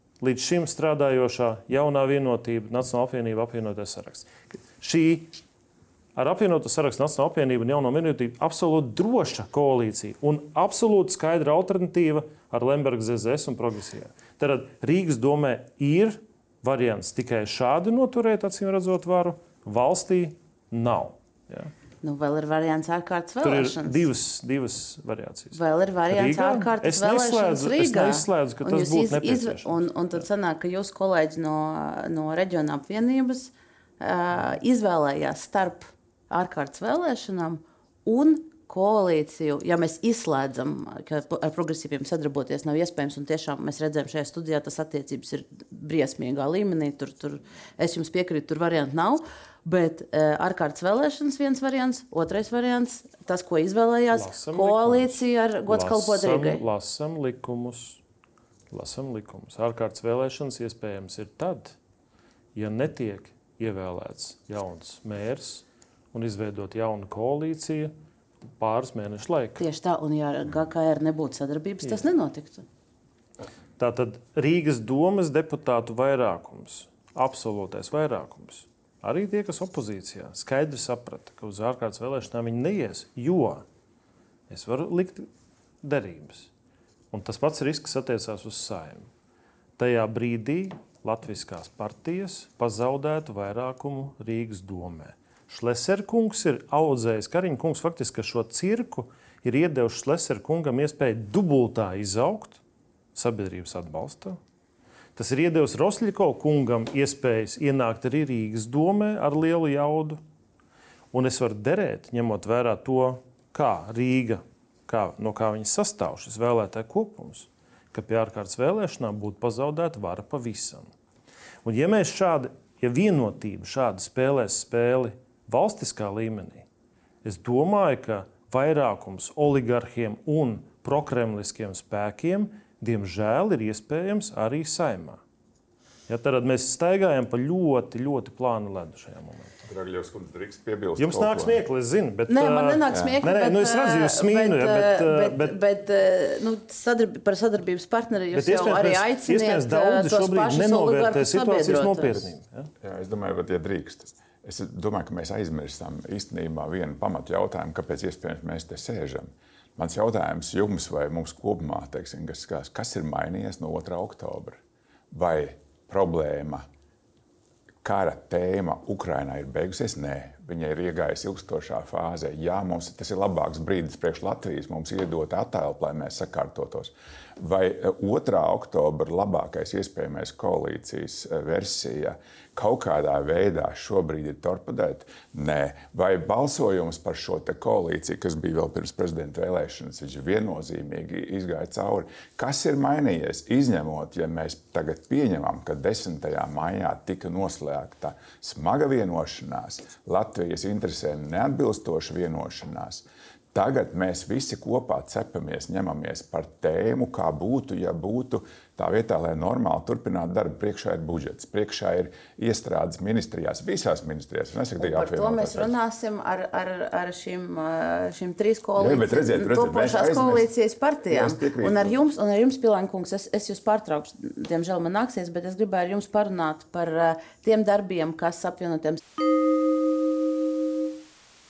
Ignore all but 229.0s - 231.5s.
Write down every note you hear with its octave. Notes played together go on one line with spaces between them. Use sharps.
D#4 C5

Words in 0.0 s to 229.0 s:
līdz šim strādājošā jaunā vienotība, Nacionāla apvienība, apvienotais saraksts. Šī ar apvienoto sarakstu Nacionāla apvienība un jauno vienotību absolūti droša koalīcija un absolūti skaidra alternatīva ar Lemberga ZZS un progresīvā. Tad Rīgas domē ir variants tikai šādi noturēt, acīm redzot, varu. Valstī nav. Jā. Nu, vēl ir variants ārkārtas vēlēšanas. Tur ir divas, divas variācijas. Vēl ir variants Rīgā? ārkārtas es vēlēšanas Rīgā. Es neizslēdzu, ka un tas būtu iz. Iz, un, un tad sanāk, ka jūs kolēģi no, no reģiona apvienības uh, izvēlējās starp ārkārtas vēlēšanām un koalīciju, ja mēs izslēdzam, ka ar progresīviem sadarboties nav iespējams, un tiešām mēs redzam, šajā studijā tas attiecības ir briesmīgā līmenī, tur, tur es jums piekrītu, tur variantu nav. Bet uh, ārkārtas vēlēšanas viens variants, otrais variants, tas, ko izvēlējās lasam koalīcija ar gods kalpot Rīgai. Lasam likumus. Lasam likumus. Ārkārtas vēlēšanas iespējams ir tad, ja netiek ievēlēts jauns mērs un izveidot jaunu koalīciju pāris mēnešu laikā. Tieši tā, un ja GKR nebūtu sadarbības, tas nenotiktu. Tātad Rīgas domas deputātu vairākums, absolūtais vairākums, arī tie, kas opozīcijā, skaidri saprata, ka uz ārkārtas vēlēšanām viņi neies, jo es varu likt derības. Un tas pats risks attiecās uz saimnu. Tajā brīdī Latvijas partijas pazaudētu vairākumu Rīgas domē. Šleserkungs ir audzējis, Kariņš kungs faktiski šo cirku ir iedevis Šleserkungam iespēju dubultā izaugt sabiedrības atbalstā. Tas ir iedevis Rosļiko kungam iespējas ienākt arī Rīgas domē ar lielu jaudu. Un es varu derēt, ņemot vērā to, kā Rīga, kā, no kā viņas sastāv šis vēlētāju kopums, ka pie ārkārtas vēlēšanām būtu pazaudēta vara pavisam. Un ja mēs šādi, ja vienotība šādi spēlēs spēli valstiskā līmenī, es domāju, ka vairākums oligarhiem un prokremliskiem spēkiem, diemžēl, ir iespējams arī saimā. Ja, tad mēs staigājam pa ļoti, ļoti plānu ledu šajā momentā. Dragļos, kundze, drīkst piebilst. Jums nāk smieklīgi, es zinu, bet. Nē, man nenāk smieklīgi. Nē, nē, nu es redzu, jūs smīnu, bet, ja, bet, bet, bet, bet nu, sadarb, par sadarbības partneri jūs jau arī aicināt. Daudzi šobrīd nenovērtē situācijas nopietnību. Ja? Jā, es domāju, ka, ja drīkst, es domāju, ka mēs aizmirstam īstenībā vienu pamatu jautājumu, kāpēc iespējams mēs te sēžam. Mans jautājums jums vai mums kopumā, teiksim, kas, kas ir mainījies no 2. oktobra? Vai problēma kara tēma Ukrainā ir beigusies? Nē, viņa ir iegājusi ilgstošā fāzē. Jā, mums tas ir labāks brīdis priekš Latvijas, mums iedot attēlu, lai mēs sakārtotos. Vai 2. oktobra labākais iespējamais koalīcijas eh, versija kaut kādā veidā šobrīd ir torpedēta? Nē, vai balsojums par šo koalīciju, kas bija vēl pirms prezidenta vēlēšanas, viņš viennozīmīgi izgāja cauri. Kas ir mainījies? Izņemot, ja mēs tagad pieņemam, ka 10. maijā tika noslēgta smaga vienošanās, Latvijas interesēm neatbilstoša vienošanās. Tagad mēs visi kopā cepamies, ņemamies par tēmu, kā būtu, ja būtu tā vietā, lai normāli turpinātu darbu. Priekšā ir budžets, priekšā ir iestrādes ministrijās, visās ministrijās. Par to mēs runāsim ar, ar, ar šīm, šīm trīs koalīcijas, topošās koalīcijas partijām. Un ar jums, un ar jums Pilēnkungs, es, es jūs pārtraukšu, diemžēl man nāksies, bet es gribēju ar jums parunāt par tiem darbiem, kas apvienotiem